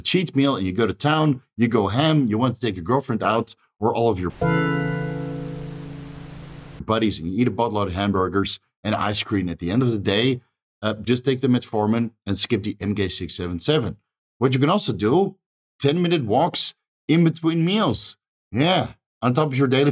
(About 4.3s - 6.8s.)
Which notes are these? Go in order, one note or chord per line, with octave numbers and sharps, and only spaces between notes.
C#3 E3 A4 B4 F5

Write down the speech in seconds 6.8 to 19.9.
buddies and you eat a boatload of hamburgers and ice cream at the end of the day, uh, just take the metformin and skip the MK677. What you can also do, 10 minute walks in between meals. Yeah. On top of your daily